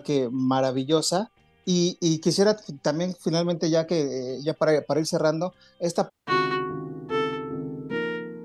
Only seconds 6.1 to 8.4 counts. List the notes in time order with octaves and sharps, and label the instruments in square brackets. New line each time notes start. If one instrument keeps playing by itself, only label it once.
[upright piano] C#2 C3 D#3 [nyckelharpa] F#4
[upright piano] C#2 C3 D#3
[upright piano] C#2 C3 D#3 [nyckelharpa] A4
[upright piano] C#2 C3 D#3
[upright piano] F3 A#3 D#4 [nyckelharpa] A#4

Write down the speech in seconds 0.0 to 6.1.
que maravillosa. Y, y quisiera también, finalmente, ya que, eh, ya para, para ir cerrando, esta